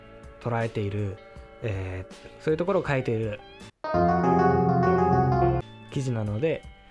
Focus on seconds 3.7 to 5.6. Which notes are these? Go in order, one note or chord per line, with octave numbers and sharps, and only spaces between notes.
D#4
F2 F4
F#4
C3 F#3 G#4
F#4
F2
F4
C3 F#3 F#4
G#4
C2 F#4
F4
F3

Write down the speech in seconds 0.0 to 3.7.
捉えているえー、そういうところを書いている